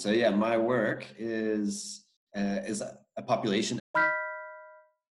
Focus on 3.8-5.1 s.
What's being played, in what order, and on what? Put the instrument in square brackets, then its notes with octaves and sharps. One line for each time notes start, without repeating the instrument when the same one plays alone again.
[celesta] D#5 B5 F6 G6 B6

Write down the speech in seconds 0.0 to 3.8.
so yeah, my work is uh, is a, a population